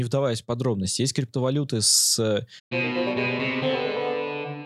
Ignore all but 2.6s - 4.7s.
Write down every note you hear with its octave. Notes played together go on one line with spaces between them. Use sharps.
B2 F3
D#3
F3
G3
B2 G#3
C3 G#3
D3 C4
B3
G#3
B3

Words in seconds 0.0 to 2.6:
вдаваясь в подробности, есть криптовалюты, криптовалюты с...